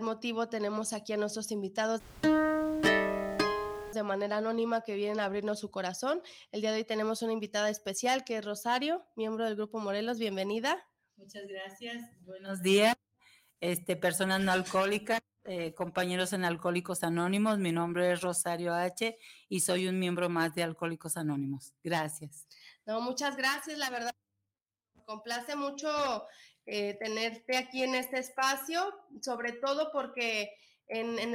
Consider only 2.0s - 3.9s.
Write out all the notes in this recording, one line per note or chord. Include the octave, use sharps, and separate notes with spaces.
D#4
G3 A4 D#5 E5
G#4 G#5 C6